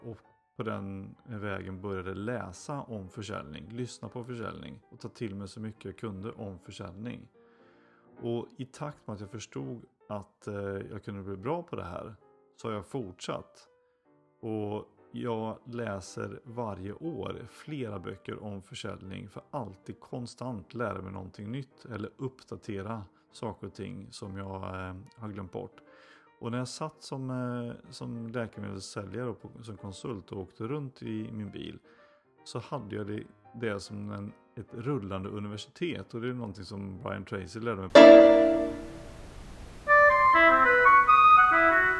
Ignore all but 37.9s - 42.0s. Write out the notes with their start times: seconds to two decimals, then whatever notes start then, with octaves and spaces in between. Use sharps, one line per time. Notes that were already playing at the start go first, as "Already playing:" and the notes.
37.95 A#3 D4 E4 D5
39.89 D5
40.10 C6
40.34 E4
40.50 C4
40.65 B4
40.85 C#6
41.08 D#6
41.38 F#5
41.52 E4
41.71 F#4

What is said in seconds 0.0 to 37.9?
Och på den vägen började läsa om försäljning. Lyssna på försäljning. Och ta till mig så mycket jag kunde om försäljning. Och i takt med att jag förstod att eh, jag kunde bli bra på det här så har jag fortsatt. Och jag läser varje år flera böcker om försäljning för alltid konstant lära mig någonting nytt eller uppdatera saker och ting som jag eh, har glömt bort. Och när jag satt som, eh, som läkemedelssäljare och på, som konsult och åkte runt i min bil så hade jag det, det som en, ett rullande universitet och det är någonting som Brian Tracy lärde mig